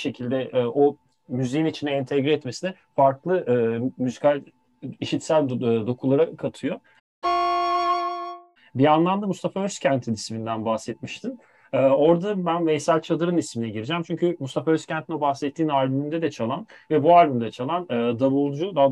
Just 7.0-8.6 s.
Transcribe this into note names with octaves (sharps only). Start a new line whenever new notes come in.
F4 C#6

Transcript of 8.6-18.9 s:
Bir yandan da Mustafa Özkent'in isminden bahsetmiştin. Ee, orada ben Veysel Çadır'ın ismine gireceğim. Çünkü Mustafa Özkent'in o bahsettiğin albümünde de çalan ve bu albümde çalan e, davulcu, daha